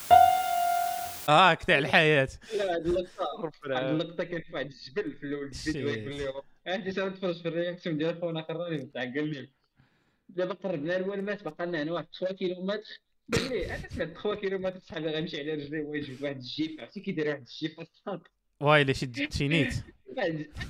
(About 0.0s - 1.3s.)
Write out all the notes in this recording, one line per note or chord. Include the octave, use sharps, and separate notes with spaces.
F5 F#5